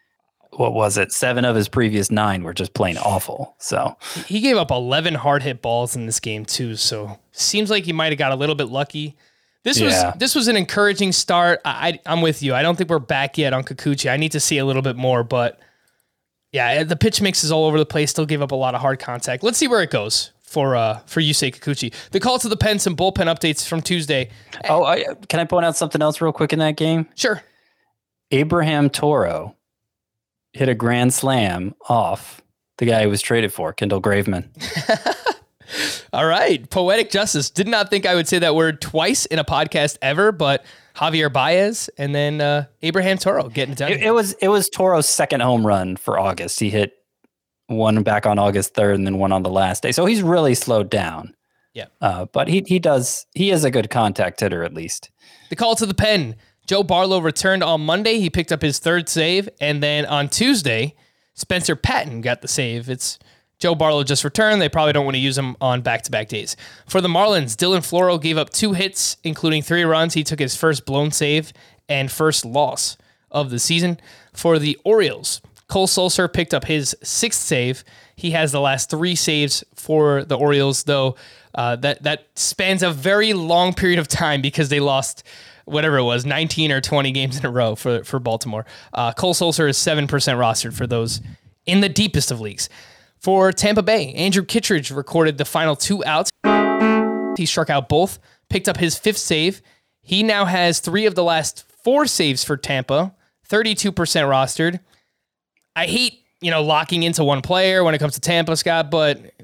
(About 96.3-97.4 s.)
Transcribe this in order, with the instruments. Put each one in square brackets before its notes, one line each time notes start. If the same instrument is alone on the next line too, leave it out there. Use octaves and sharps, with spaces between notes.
[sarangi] G#3 [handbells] C#4 F#4 A4 E5
[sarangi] A3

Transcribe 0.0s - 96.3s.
what was it? Seven of his previous nine were just plain awful. So He gave up 11 hard hit balls in this game too, so seems like he might have got a little bit lucky. This Yeah. was this was an encouraging start. I, I I'm with you. I don't think we're back yet on Kikuchi. I need to see a little bit more, but yeah, the pitch mix is all over the place. Still gave up a lot of hard contact. Let's see where it goes for uh for Yusei Kikuchi. The call to the pen, some bullpen updates from Tuesday. Oh, I, can I point out something else real quick in that game? Sure. Abraham Toro hit a grand slam off the guy who was traded for, Kendall Graveman. All right. Poetic justice. Did not think I would say that word twice in a podcast ever, but Javier Baez and then uh, Abraham Toro getting it done. It, it was it was Toro's second home run for August. He hit one back on August third, and then one on the last day. So he's really slowed down. Yeah. uh, but he he does he is a good contact hitter at least. The call to the pen. Joe Barlow returned on Monday. He picked up his third save. And then on Tuesday, Spencer Patton got the save. It's Joe Barlow just returned. They probably don't want to use him on back to back days. For the Marlins, Dylan Floro gave up two hits, including three runs. He took his first blown save and first loss of the season. For the Orioles, Cole Sulser picked up his sixth save. He has the last three saves for the Orioles, though uh, that that spans a very long period of time because they lost whatever it was, 19 or 20 games in a row for for Baltimore. Uh, Cole Sulser is seven percent rostered for those in the deepest of leagues. For Tampa Bay, Andrew Kittredge recorded the final two outs.